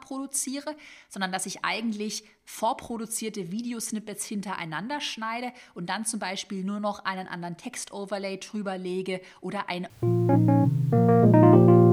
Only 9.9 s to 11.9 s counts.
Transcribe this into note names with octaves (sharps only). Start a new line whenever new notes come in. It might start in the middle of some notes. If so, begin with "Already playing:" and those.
A#2 F3 F4
C#4
A#2 F3 D#4
C#4
C3 D#3
A#2 F3 A#3
A#3
A#2 F3 G#3
D#4
F4
A#2 F3 G4
F4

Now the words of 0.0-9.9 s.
produziere, sondern dass ich eigentlich vorproduzierte Videosnippets hintereinander schneide und dann zum Beispiel nur noch einen anderen Text-Overlay drüber lege oder ein